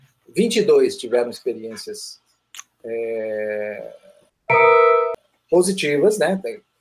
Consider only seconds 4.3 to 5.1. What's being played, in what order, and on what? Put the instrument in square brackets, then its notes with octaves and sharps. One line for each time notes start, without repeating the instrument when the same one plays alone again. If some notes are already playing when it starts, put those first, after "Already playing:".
[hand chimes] A#4 B4 D#6 [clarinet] E5 [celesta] A#5 C#7 D7